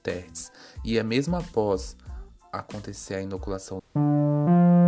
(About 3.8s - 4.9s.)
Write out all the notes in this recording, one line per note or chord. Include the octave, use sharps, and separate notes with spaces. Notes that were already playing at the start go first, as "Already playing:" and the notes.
D3
F3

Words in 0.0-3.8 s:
testes. E é mesmo após acontecer a inoculação